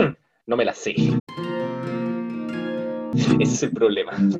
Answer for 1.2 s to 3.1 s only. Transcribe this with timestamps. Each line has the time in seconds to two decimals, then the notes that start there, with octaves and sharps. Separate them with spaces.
1.29 C6
1.37 F3 A#3
1.43 A#5
1.60 C3
1.83 F3 A#3
2.06 F3
2.30 A#3 D#4
2.49 F3 F5 G#5
2.77 A#3 D#4